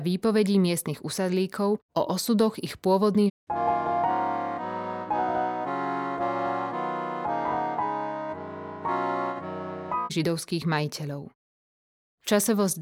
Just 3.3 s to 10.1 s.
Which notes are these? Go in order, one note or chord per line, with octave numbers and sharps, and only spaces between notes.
F#2 D#3 A#3 F4 F5 G#5
F5 G#5
F5 G#5
G#2 F3 A#3 C#4 F4 F#5 A#5
G#2 F#3 B3 D#4
B2 F#3 B3 D#4 G#5
F#5
F5
F#5
C#3 F#3 C#4 F4
A#2 F#3 A#3 C#4 F4 F5
F#5
D#3 F#3 B3 F4
C#3 F3 A#3 D#4 F5 G#5
B5
F#5 A#5
C#3 G#3 D#4 G#5 B5
F#2 D#3 G#3
B2 F#3 C#4 F4 A#5 C#6
F#2 D#3 F#3
F3 A#3 B5 D#6